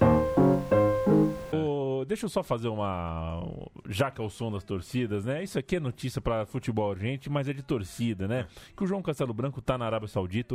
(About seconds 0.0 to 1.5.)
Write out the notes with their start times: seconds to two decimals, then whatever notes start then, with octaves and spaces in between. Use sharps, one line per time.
0.01 D#2 C5
0.37 C#3 F#3 C#4
0.71 G#2 C5
1.06 D#3 G#3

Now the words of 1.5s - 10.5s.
O, deixa eu só fazer uma. Já que é o som das torcidas, né? Isso aqui é notícia para futebol gente, mas é de torcida, né? É. Que o João Castelo Branco tá na Arábia Saudita.